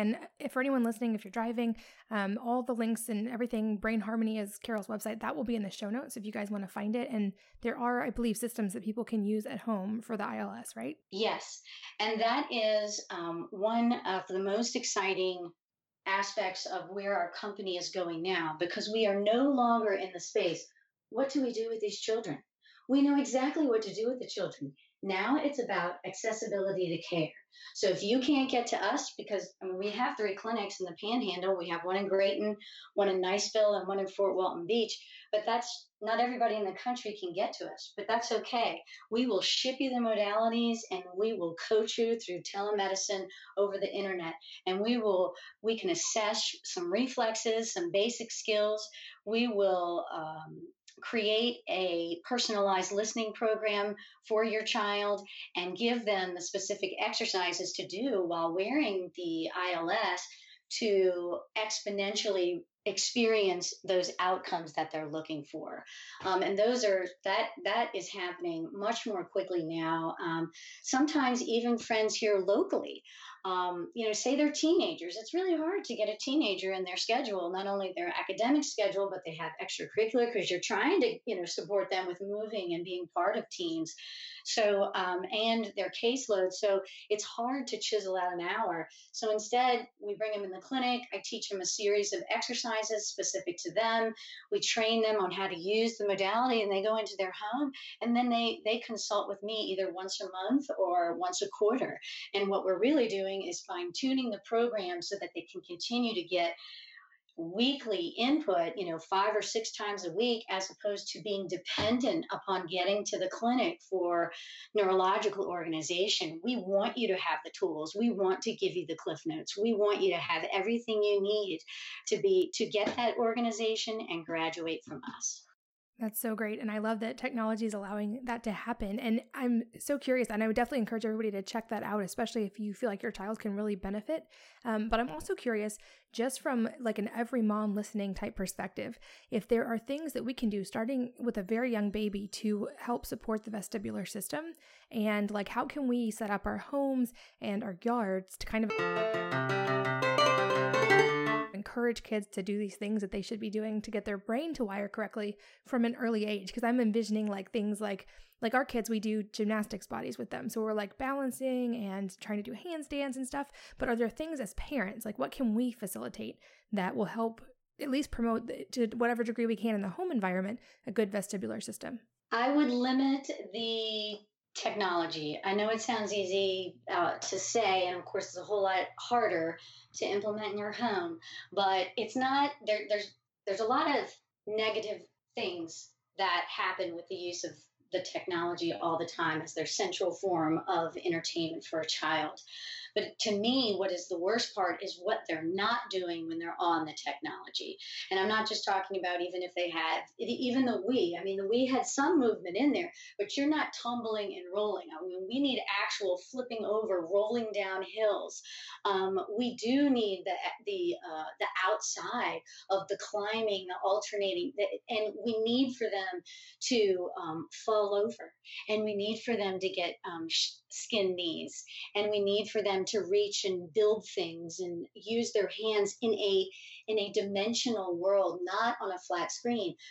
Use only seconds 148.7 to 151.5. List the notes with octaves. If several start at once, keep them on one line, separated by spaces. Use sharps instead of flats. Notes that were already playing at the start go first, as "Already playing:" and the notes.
Already playing: A4
F3
A3
F3
C3
G3
C3
C3
C3 C5
C3 D5
C5
G3
C5
C3
A3 C5
A4
D3 G4
A4
D3
A3